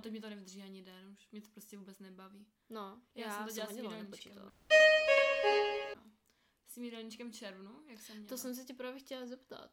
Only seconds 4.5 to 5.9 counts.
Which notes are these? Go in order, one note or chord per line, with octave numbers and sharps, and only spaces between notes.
D#5
C#5
G#4